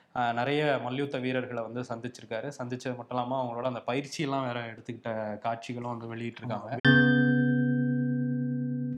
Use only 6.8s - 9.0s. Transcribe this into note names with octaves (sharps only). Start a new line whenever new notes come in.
C#3 B3 G6 A6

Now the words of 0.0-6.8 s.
நிறைய மல்யுத்த வீரர்களை வந்து சந்திச்சிருக்காரு. சந்திச்சது மட்டும் இல்லாம அவங்களோட அந்த பயிற்சியெல்லாம் வேற எடுத்துக்கிட்ட காட்சிகளும் வந்து வெளியிட்டிருக்காங்க.